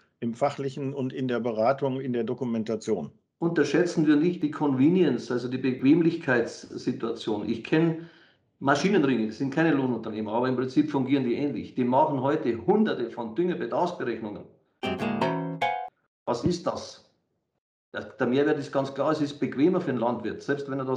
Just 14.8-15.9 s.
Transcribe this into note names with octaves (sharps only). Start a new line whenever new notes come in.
F#2 G#3 C4 G4
D2 A2 F3 G#3 A#3
E3 C#4 F#4 C5 A#5 B5
B4 C5 F5 F#5 G#5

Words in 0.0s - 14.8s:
im fachlichen und in der Beratung, in der Dokumentation. Unterschätzen wir nicht die Convenience, also die Bequemlichkeitssituation. Ich kenne Maschinenringe, sind keine Lohnunternehmer, aber im Prinzip fungieren die ähnlich. Die machen heute hunderte von Düngebedarfsberechnungen.